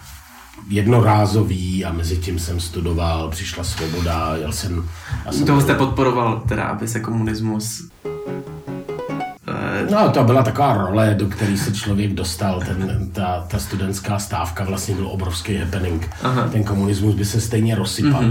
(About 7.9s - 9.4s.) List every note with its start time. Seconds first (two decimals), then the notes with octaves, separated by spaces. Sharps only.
8.05 D#2 G#4
8.26 C#3 F#3 C#4
8.47 D#2
8.67 C#3 F#3 C#4
8.88 D#2 G#4
8.99 B4
9.09 D#3 G#3 C#4 C#5
9.20 F#5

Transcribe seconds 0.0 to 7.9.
jednorázový a mezi tím jsem studoval, přišla svoboda, jel jsem... Já jsem Toho jste podporoval, teda, aby se komunismus...